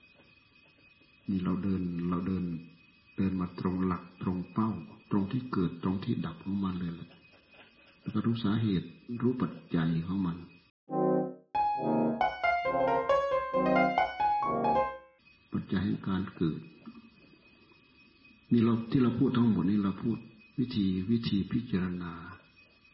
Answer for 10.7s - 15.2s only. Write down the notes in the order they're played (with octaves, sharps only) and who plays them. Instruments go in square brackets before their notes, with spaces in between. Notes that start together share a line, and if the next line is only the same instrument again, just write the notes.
[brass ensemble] D#3 F#3 C4 F#4
[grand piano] G#5
[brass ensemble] C#2 C3 D#3 A#3
[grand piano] F#5
F5
[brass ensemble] F2 C#3 F3 C4 [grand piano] C5
[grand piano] C5
A#4
C5
C#5
C5
[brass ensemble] D#3 F#3 C4 [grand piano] C5
[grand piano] D#5
F5
F#5
G#5
[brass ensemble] C#2 C3 D#3 F#3 A#3 [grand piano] C#6
[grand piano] G#5
C5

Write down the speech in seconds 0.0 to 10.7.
นี่เราเดินเราเดินเดินมาตรงหลักตรงเป้าตรงที่เกิดตรงที่ดับของมันเลยแหละแล้วก็รู้สาเหตุรู้ปัจจัยของมัน